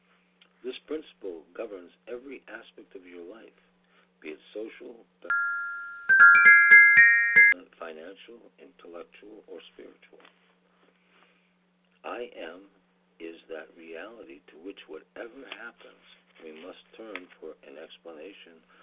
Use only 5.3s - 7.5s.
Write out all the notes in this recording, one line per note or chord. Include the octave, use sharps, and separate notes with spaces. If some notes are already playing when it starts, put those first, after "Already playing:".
Already playing: F6 G#6
G6
F6 G#6
D7
G#6 C7
G#6 C7
A#6 D7
G#6 C7